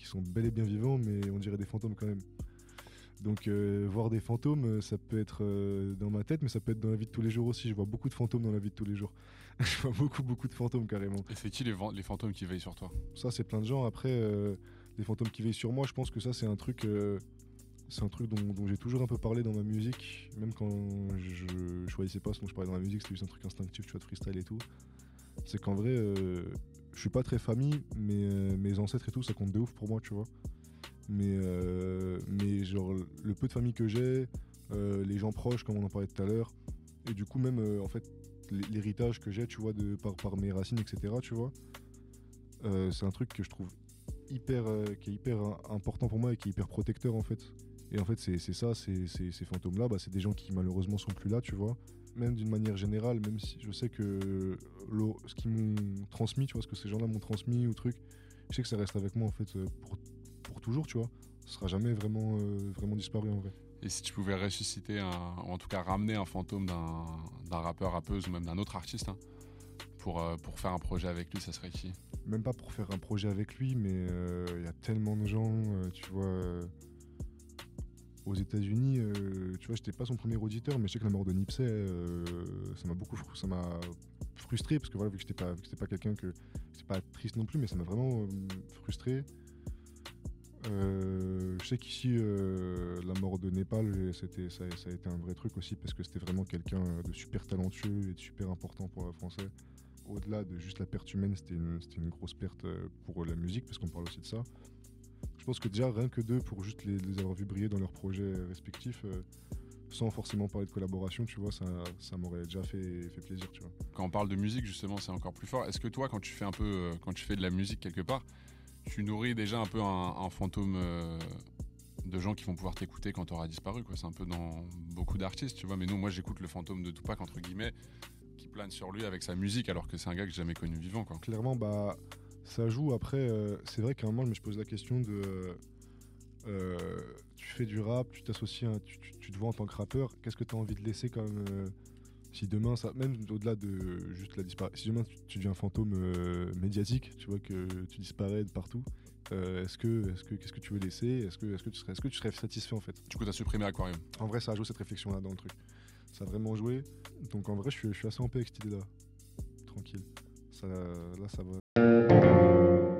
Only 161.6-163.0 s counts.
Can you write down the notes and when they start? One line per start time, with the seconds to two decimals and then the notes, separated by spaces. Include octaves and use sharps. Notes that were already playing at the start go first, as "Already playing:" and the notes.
161.76 A#2
162.09 A1 D3 F3
162.22 F#2 F3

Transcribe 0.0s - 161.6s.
sont bel et bien vivants, mais on dirait des fantômes quand même. Donc euh, voir des fantômes, euh, ça peut être euh, dans ma tête, mais ça peut être dans la vie de tous les jours aussi. Je vois beaucoup de fantômes dans la vie de tous les jours. je vois beaucoup, beaucoup de fantômes carrément. Et c'est qui les, les fantômes qui veillent sur toi? Ça, c'est plein de gens. Après, euh, des fantômes qui veillent sur moi. Je pense que ça, c'est un truc, c'est un truc dont, j'ai toujours un peu parlé dans ma musique, même quand je choisissais pas ce dont je parlais dans la musique, c'était juste un truc instinctif, tu vois, de freestyle et tout. C'est qu'en vrai, euh, je suis pas très famille, mais euh, mes ancêtres et tout, ça compte de ouf pour moi, tu vois. Mais, euh, mais genre, le peu de famille que j'ai, euh, les gens proches, comme on en parlait tout à l'heure, et du coup, même, euh, en fait, l'héritage que j'ai, tu vois, de, par, par mes racines, etc., tu vois, c'est un truc que je trouve hyper, qui est hyper important pour moi et qui est hyper protecteur, en fait. Et en fait, c'est ça, c'est- ces fantômes-là, bah, c'est des gens qui malheureusement sont plus là, tu vois. Même d'une manière générale, même si je sais que le- ce qu'ils m'ont transmis, tu vois, ce que ces gens-là m'ont transmis ou truc, je sais que ça reste avec moi, en fait, euh, pour, pour toujours, tu vois. Ce sera jamais vraiment, euh, vraiment disparu, en vrai. Et si tu pouvais ressusciter, un, ou en tout cas ramener un fantôme d'un d'un rappeur, rappeuse ou même d'un autre artiste hein, pour, euh, pour faire un projet avec lui, ça serait qui? Même pas pour faire un projet avec lui, mais euh, il y a tellement de gens, euh, tu vois. Aux États-Unis, euh, tu vois, j'étais pas son premier auditeur, mais je sais que la mort de Nipsey, euh, ça m'a beaucoup ça m'a frustré parce que voilà, vu que j'étais pas, que pas quelqu'un que c'est pas triste non plus, mais ça m'a vraiment euh, frustré. Je sais qu'ici, la mort de Népal, ça, a été un vrai truc aussi parce que c'était vraiment quelqu'un de super talentueux et de super important pour le français. Au-delà de juste la perte humaine, c'était une, grosse perte pour la musique parce qu'on parle aussi de ça. Je pense que déjà, rien que d'eux, pour juste les, les avoir vus briller dans leurs projets respectifs, euh, sans forcément parler de collaboration, tu vois, ça, ça m'aurait déjà fait, fait plaisir, tu vois. Quand on parle de musique, justement, c'est encore plus fort. Est-ce que toi, quand tu fais un peu, euh, quand tu fais de la musique quelque part, tu nourris déjà un peu un, un fantôme euh, de gens qui vont pouvoir t'écouter quand tu auras disparu, quoi? C'est un peu dans beaucoup d'artistes, tu vois. Mais nous, moi, j'écoute le fantôme de Tupac entre guillemets, qui plane sur lui avec sa musique, alors que c'est un gars que j'ai jamais connu vivant, quoi. Clairement, bah, ça joue. Après, euh, c'est vrai qu'à un moment, je me pose la question de. euh, tu fais du rap, tu t'associes, à- tu, tu- tu te vois en tant que rappeur, qu'est-ce que tu as envie de laisser comme. euh, si demain, ça, même au-delà de juste la disparition, si demain tu, tu deviens un fantôme médiatique, tu vois que tu disparais de partout, euh, est-ce que, est-ce que, qu'est-ce que tu veux laisser? Est-ce que, est-ce que tu serais, est-ce que tu serais satisfait en fait? Du coup, t'as supprimé Aquarium. En vrai, ça a joué cette réflexion-là dans le truc. Ça a vraiment joué. Donc en vrai, je suis, je suis assez en paix avec cette idée-là. Tranquille. Là, ça va.